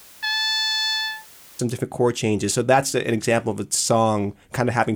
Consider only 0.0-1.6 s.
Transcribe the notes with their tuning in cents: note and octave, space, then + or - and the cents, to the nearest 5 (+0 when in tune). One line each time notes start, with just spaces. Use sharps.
A5 -15